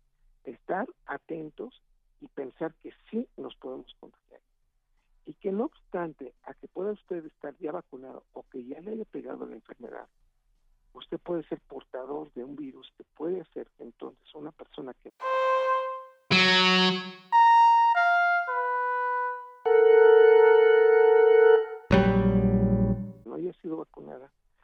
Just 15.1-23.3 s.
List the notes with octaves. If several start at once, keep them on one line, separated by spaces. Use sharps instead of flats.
C5
F#3
A#5
F5
B4
A4 A#4 F#5
A#1 F#3 G3